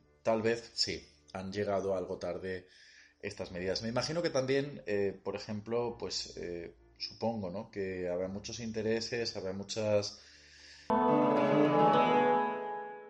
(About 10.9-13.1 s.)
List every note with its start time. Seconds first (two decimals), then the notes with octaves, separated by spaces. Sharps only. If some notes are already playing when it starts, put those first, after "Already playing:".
Already playing: A3 B3
11.08 D3
11.22 C#3
11.36 C#3 G#3
11.51 D3
11.65 E3 G#3
11.78 F#3 A3
11.93 G#3 B3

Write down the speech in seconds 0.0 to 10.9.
tal vez sí, han llegado algo tarde estas medidas. Me imagino que también, eh, por ejemplo, pues eh, supongo, ¿no? Que habrá muchos intereses, habrá muchas...